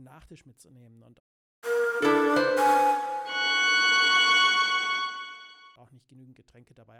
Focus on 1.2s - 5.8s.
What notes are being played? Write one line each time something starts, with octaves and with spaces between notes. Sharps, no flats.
A#4
D4 E4 A4
B4 C5
G#5
C#6 F#6